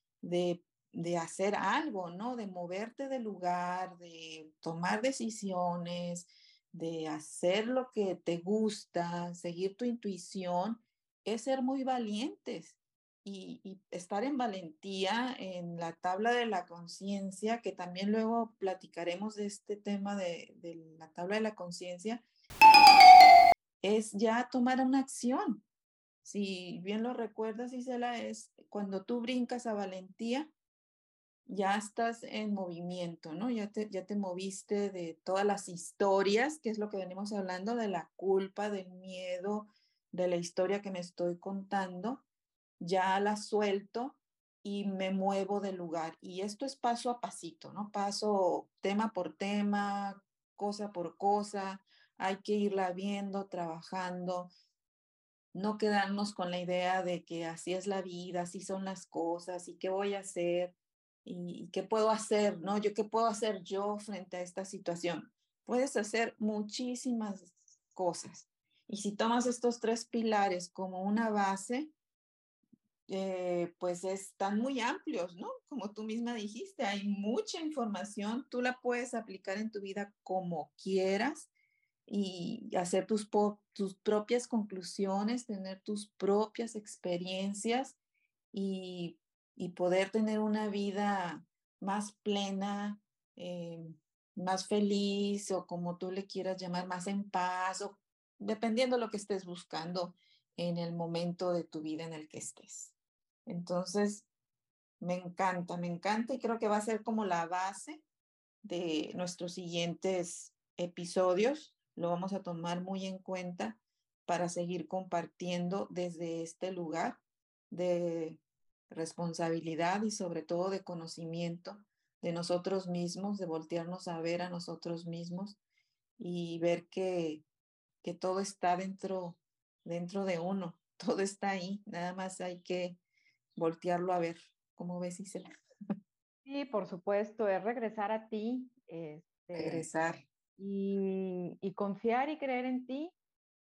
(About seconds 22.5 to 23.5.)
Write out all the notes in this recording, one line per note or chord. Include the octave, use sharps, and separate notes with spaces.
A5
G#5
G5
F#5
F5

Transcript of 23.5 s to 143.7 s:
es ya tomar una acción. Si bien lo recuerdas, Isela, es cuando tú brincas a valentía, ya estás en movimiento, ¿no? Ya te, ya te moviste de todas las historias, que es lo que venimos hablando, de la culpa, del miedo, de la historia que me estoy contando, ya la suelto y me muevo del lugar. Y esto es paso a pasito, ¿no? Paso tema por tema, cosa por cosa. Hay que irla viendo, trabajando, no quedarnos con la idea de que así es la vida, así son las cosas y qué voy a hacer y, qué puedo hacer, ¿no? Yo qué puedo hacer yo frente a esta situación. Puedes hacer muchísimas cosas. Y si tomas estos tres pilares como una base, eh, pues están muy amplios, ¿no? Como tú misma dijiste, hay mucha información, tú la puedes aplicar en tu vida como quieras y hacer tus, tus propias conclusiones, tener tus propias experiencias y, y poder tener una vida más plena, eh, más feliz o como tú le quieras llamar, más en paz, o dependiendo de lo que estés buscando en el momento de tu vida en el que estés. Entonces, me encanta, me encanta y creo que va a ser como la base de nuestros siguientes episodios. Lo vamos a tomar muy en cuenta para seguir compartiendo desde este lugar de responsabilidad y sobre todo de conocimiento de nosotros mismos, de voltearnos a ver a nosotros mismos y ver que, que todo está dentro, dentro de uno, todo está ahí, nada más hay que voltearlo a ver. ¿Cómo ves, Isela? Sí, por supuesto, es regresar a ti. Este, regresar. Y, y, confiar y creer en ti.